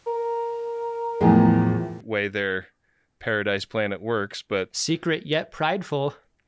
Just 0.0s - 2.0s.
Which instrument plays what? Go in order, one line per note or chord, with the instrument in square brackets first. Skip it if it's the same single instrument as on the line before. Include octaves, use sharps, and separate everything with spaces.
[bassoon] A#4
[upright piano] E2 E3 G#3 [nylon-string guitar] A2 F3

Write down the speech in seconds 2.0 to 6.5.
way their paradise planet works, but Secret yet prideful.